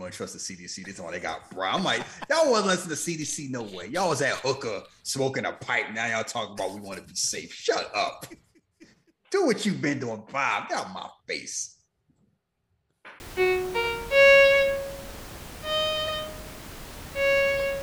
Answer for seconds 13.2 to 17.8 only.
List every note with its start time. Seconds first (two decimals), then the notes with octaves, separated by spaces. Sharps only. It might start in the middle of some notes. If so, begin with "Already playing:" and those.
13.37 F#4
13.75 A#4
14.13 C#5
15.65 D#5
17.17 C#5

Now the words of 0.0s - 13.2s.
don't trust the CDC. They talking they got bro. I'm like, y'all wasn't listening to CDC no way. Y'all was at hooker smoking a pipe. Now y'all talking about we want to be safe. Shut up. Do what you've been doing, Bob. Get out my face.